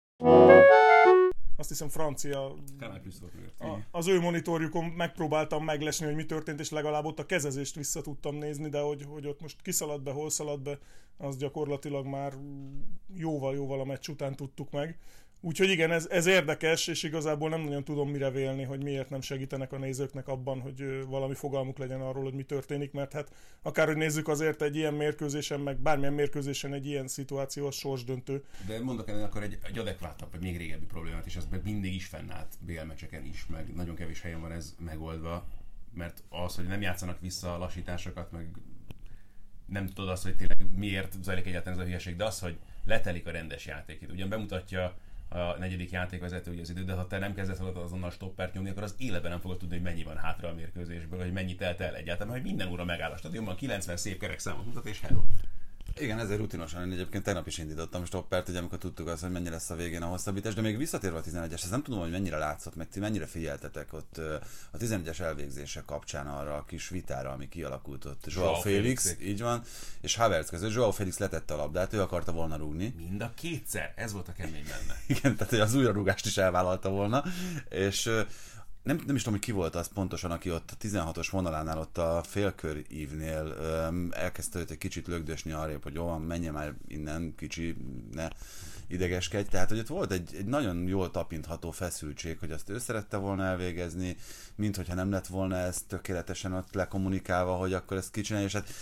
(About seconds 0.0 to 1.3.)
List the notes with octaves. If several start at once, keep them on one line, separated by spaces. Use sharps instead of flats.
F#2 E3 B3
C#5
A4 F#5
F5
F#4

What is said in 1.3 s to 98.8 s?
azt hiszem francia... A, az ő monitorjukon megpróbáltam meglesni, hogy mi történt, és legalább ott a kezezést vissza tudtam nézni, de hogy, hogy ott most kiszaladt be, hol szaladt be, az gyakorlatilag már jóval-jóval a meccs után tudtuk meg. Úgyhogy igen, ez, ez érdekes, és igazából nem nagyon tudom mire vélni, hogy miért nem segítenek a nézőknek abban, hogy valami fogalmuk legyen arról, hogy mi történik, mert hát akárhogy nézzük azért egy ilyen mérkőzésen, meg bármilyen mérkőzésen egy ilyen szituáció az sorsdöntő. De mondok ennek akkor egy, egy adekvátabb, vagy még régebbi problémát, és ez meg mindig is fennállt BL is, meg nagyon kevés helyen van ez megoldva, mert az, hogy nem játszanak vissza a lassításokat, meg nem tudod azt, hogy tényleg miért zajlik egyáltalán ez a hülyeség, de az, hogy letelik a rendes játékét. Ugyan bemutatja a negyedik játékvezető ugye az idő, de ha te nem kezdesz el azonnal stoppert nyomni, akkor az életben nem fogod tudni, hogy mennyi van hátra a mérkőzésből, hogy mennyi telt el egyáltalán, hogy minden óra megáll a stadionban, 90 szép kerek számot mutat, és hello. Igen, ezért rutinosan. Én egyébként tegnap is indítottam stoppert, ugye, amikor tudtuk azt, hogy mennyi lesz a végén a hosszabbítás, de még visszatérve a 11-es, ez nem tudom, hogy mennyire látszott, meg ti mennyire figyeltetek ott a 11-es elvégzése kapcsán arra a kis vitára, ami kialakult ott. Joao Félix, Félix, így van, és Havertz között. Joao Félix letette a labdát, ő akarta volna rúgni. Mind a kétszer, ez volt a kemény benne. Igen, tehát hogy az újrarúgást is elvállalta volna, és nem, nem is tudom, hogy ki volt az pontosan, aki ott a 16-os vonalánál, ott a félkör ívnél öm, elkezdte őt egy kicsit lögdösni arrébb, hogy jó, menjen már innen, kicsi, ne idegeskedj. Tehát, hogy ott volt egy, egy nagyon jól tapintható feszültség, hogy azt ő szerette volna elvégezni, mint hogyha nem lett volna ez tökéletesen ott lekommunikálva, hogy akkor ezt kicsinálja, és hát